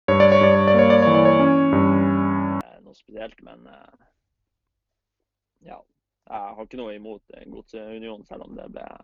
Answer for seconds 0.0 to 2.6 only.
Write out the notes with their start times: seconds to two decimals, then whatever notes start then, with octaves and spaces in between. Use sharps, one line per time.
0.08 G2 C#5
0.20 D5
0.32 C#5
0.41 G2 D5
0.55 C#5
0.68 D5
0.74 A#3 C#5
0.90 D5
1.02 E3 C#5
1.15 D5
1.25 C#5
1.40 C#4
1.72 G2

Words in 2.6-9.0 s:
noe spesielt, men uh, ja. Jeg har ikke noe imot Godsunionen, selv om det ble,